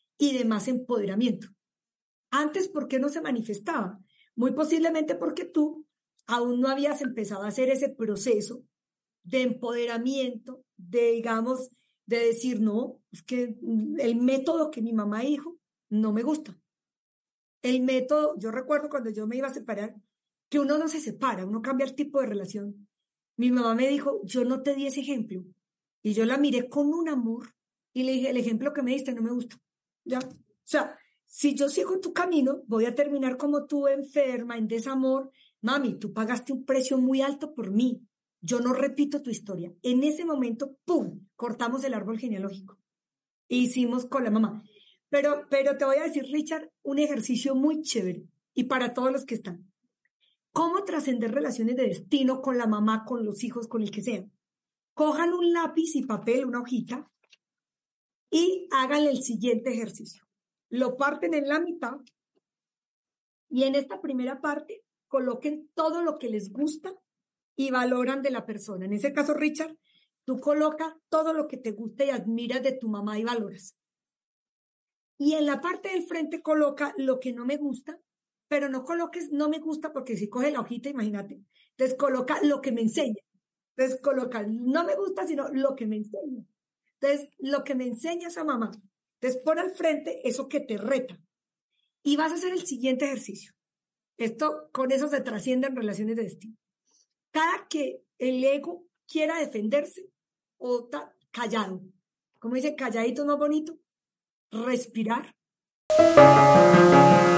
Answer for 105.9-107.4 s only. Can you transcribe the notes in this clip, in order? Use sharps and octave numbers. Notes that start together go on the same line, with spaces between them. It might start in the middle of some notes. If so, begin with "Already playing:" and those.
Already playing: D#5
E4
C#3 D5
C#3
F3
F3
C#3
F3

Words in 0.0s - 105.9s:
y de más empoderamiento. Antes, ¿por qué no se manifestaba? Muy posiblemente porque tú aún no habías empezado a hacer ese proceso de empoderamiento, de, digamos, de decir, no, es que el método que mi mamá dijo no me gusta el método, yo recuerdo cuando yo me iba a separar, que uno no se separa, uno cambia el tipo de relación. Mi mamá me dijo, yo no te di ese ejemplo. Y yo la miré con un amor y le dije, el ejemplo que me diste no me gusta. ¿Ya? O sea, si yo sigo tu camino, voy a terminar como tú, enferma, en desamor. Mami, tú pagaste un precio muy alto por mí. Yo no repito tu historia. En ese momento, ¡pum!, cortamos el árbol genealógico. E hicimos con la mamá. Pero, pero te voy a decir, Richard, un ejercicio muy chévere y para todos los que están. ¿Cómo trascender relaciones de destino con la mamá, con los hijos, con el que sea? Cojan un lápiz y papel, una hojita, y hagan el siguiente ejercicio. Lo parten en la mitad y en esta primera parte coloquen todo lo que les gusta y valoran de la persona. En ese caso, Richard, tú coloca todo lo que te gusta y admiras de tu mamá y valoras. Y en la parte del frente coloca lo que no me gusta, pero no coloques no me gusta porque si coge la hojita, imagínate. Entonces coloca lo que me enseña. Entonces coloca no me gusta, sino lo que me enseña. Entonces, lo que me enseña esa mamá. Entonces pon al frente eso que te reta. Y vas a hacer el siguiente ejercicio. Esto, con eso se trascienden relaciones de destino. Cada que el ego quiera defenderse o está callado. Como dice, calladito no bonito, respirar.